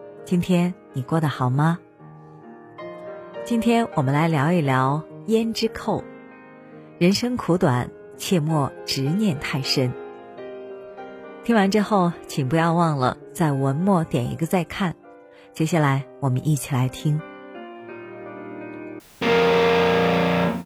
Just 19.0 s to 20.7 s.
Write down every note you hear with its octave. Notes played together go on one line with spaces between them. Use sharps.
F2 A#3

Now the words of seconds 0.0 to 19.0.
今天你过得好吗？今天我们来聊一聊胭脂扣。人生苦短，切莫执念太深。听完之后，请不要忘了在文末点一个再看。接下来，我们一起来听。